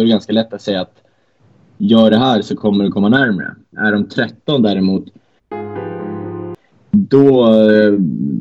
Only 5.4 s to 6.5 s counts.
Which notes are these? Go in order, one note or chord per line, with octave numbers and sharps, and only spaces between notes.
G#2 F4 G#4
F3 G4 B4
G#2
F3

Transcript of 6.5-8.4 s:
då eh,